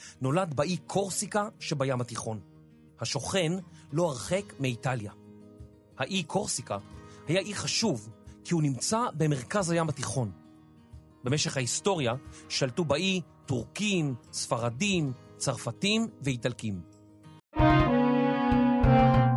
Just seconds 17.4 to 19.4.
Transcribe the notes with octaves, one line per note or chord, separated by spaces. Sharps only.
C3 D#4 F4
C#3
D3
B3 C#4
D3
C3 A#3 C4
C3
B2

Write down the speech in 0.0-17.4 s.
נולד באי קורסיקה שבים התיכון, השוכן לא הרחק מאיטליה. האי קורסיקה היה אי חשוב כי הוא נמצא במרכז הים התיכון. במשך ההיסטוריה שלטו באי טורקים, ספרדים, צרפתים ואיטלקים.